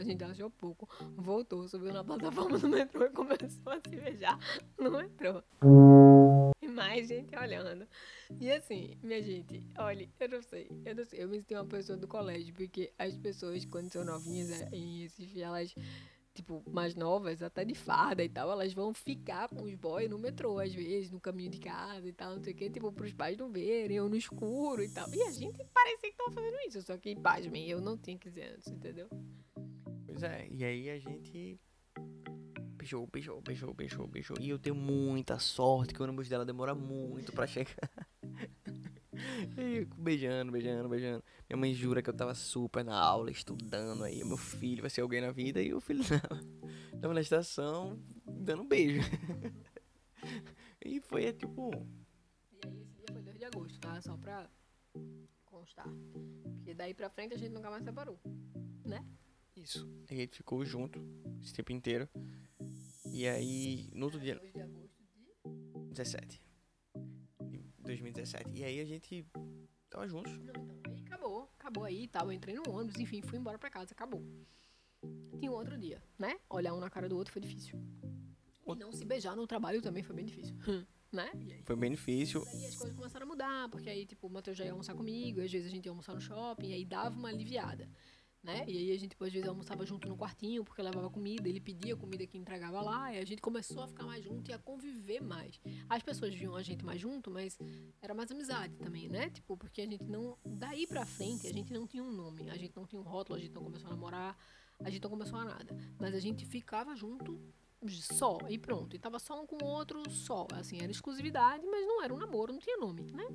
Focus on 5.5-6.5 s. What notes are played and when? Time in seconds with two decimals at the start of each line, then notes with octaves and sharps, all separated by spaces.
5.63 C#3